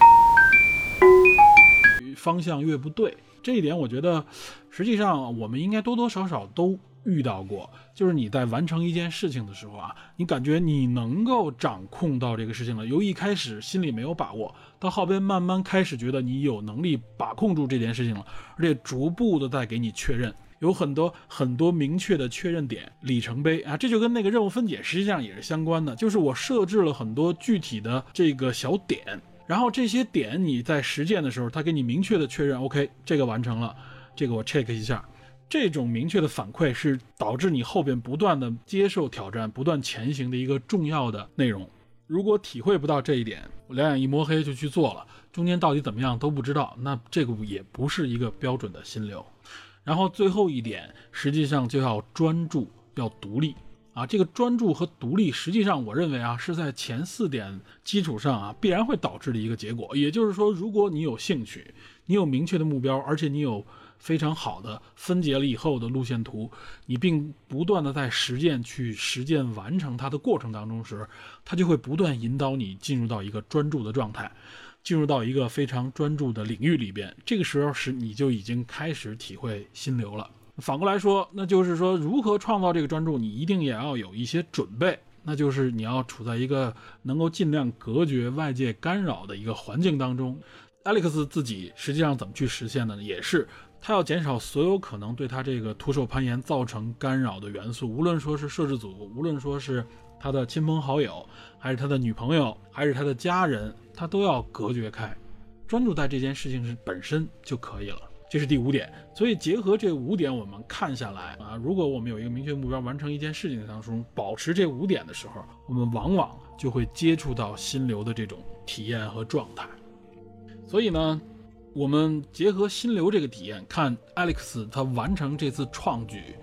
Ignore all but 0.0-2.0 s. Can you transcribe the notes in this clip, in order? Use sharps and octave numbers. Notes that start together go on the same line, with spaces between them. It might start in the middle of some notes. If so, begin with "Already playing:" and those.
A#5
G6
D7
F#4
D#7
G#5
D7
G#6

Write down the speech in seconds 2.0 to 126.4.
方向越不对。这一点我觉得，实际上我们应该多多少少都。遇到过，就是你在完成一件事情的时候啊，你感觉你能够掌控到这个事情了。由一开始心里没有把握，到后边慢慢开始觉得你有能力把控住这件事情了，而且逐步的在给你确认，有很多很多明确的确认点里程碑啊，这就跟那个任务分解实际上也是相关的，就是我设置了很多具体的这个小点，然后这些点你在实践的时候，他给你明确的确认，OK，这个完成了，这个我 check 一下。这种明确的反馈是导致你后边不断的接受挑战、不断前行的一个重要的内容。如果体会不到这一点，我两眼一摸黑就去做了，中间到底怎么样都不知道，那这个也不是一个标准的心流。然后最后一点，实际上就要专注、要独立啊。这个专注和独立，实际上我认为啊，是在前四点基础上啊，必然会导致的一个结果。也就是说，如果你有兴趣，你有明确的目标，而且你有。非常好的分解了以后的路线图，你并不断的在实践去实践完成它的过程当中时，它就会不断引导你进入到一个专注的状态，进入到一个非常专注的领域里边。这个时候是你就已经开始体会心流了。反过来说，那就是说如何创造这个专注，你一定也要有一些准备，那就是你要处在一个能够尽量隔绝外界干扰的一个环境当中。Alex 自己实际上怎么去实现的呢？也是。他要减少所有可能对他这个徒手攀岩造成干扰的元素，无论说是摄制组，无论说是他的亲朋好友，还是他的女朋友，还是他的家人，他都要隔绝开，专注在这件事情是本身就可以了。这是第五点。所以结合这五点，我们看下来啊，如果我们有一个明确目标，完成一件事情当中，保持这五点的时候，我们往往就会接触到心流的这种体验和状态。所以呢。我们结合心流这个体验，看 Alex 他完成这次创举，